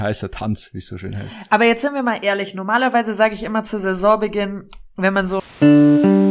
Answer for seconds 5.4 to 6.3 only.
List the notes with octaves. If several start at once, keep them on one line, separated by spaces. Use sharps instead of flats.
D3 D4
G3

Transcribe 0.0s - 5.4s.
heißer Tanz, wie es so schön heißt. Aber jetzt sind wir mal ehrlich. Normalerweise sage ich immer zu Saisonbeginn, wenn man so